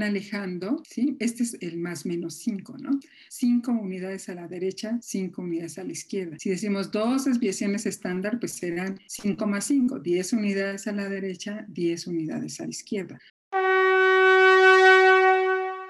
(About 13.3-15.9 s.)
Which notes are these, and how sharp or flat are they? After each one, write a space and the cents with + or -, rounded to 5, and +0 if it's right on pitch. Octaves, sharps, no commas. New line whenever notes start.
F#4 +30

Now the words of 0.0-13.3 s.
alejando, ¿sí? Este es el más menos 5, ¿no? 5 unidades a la derecha, 5 unidades a la izquierda. Si decimos dos desviaciones estándar, pues serán 5 más 5, 10 unidades a la derecha, 10 unidades a la izquierda.